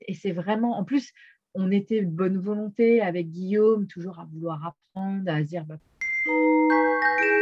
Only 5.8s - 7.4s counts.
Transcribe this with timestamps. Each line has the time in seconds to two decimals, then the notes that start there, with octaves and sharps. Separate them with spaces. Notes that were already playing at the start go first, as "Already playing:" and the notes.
6.01 C7
6.25 D#4 B4 A#5
6.70 B4 G#5 C#6 G6 B6
7.02 G#5 G6 A#6
7.18 E4 G#4 D7 E7